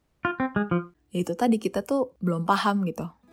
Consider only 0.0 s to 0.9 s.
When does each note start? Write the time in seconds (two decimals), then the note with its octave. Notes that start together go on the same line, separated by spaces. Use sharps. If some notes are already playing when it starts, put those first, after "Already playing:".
0.25 F4
0.40 C4
0.56 G#3
0.71 F3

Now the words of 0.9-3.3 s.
ya itu tadi kita tuh belum paham gitu